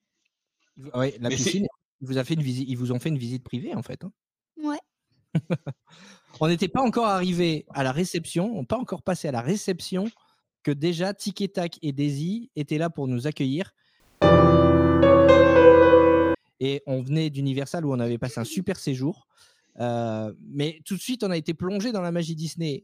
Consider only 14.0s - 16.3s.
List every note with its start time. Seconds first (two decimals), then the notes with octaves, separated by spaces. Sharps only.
14.22 F2 C3 E3 D5
15.02 C#5
15.29 C5
15.56 B4
15.82 B4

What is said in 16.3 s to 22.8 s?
Et on venait d'Universal où on avait passé un super séjour. Euh, mais tout de suite, on a été plongé dans la magie Disney.